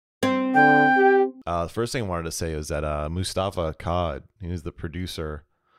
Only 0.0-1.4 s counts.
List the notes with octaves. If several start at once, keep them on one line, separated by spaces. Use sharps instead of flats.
C4
D3 G5
G4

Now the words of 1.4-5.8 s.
Uh, the first thing I wanted to say is that uh, Moustapha Akkad, who's the producer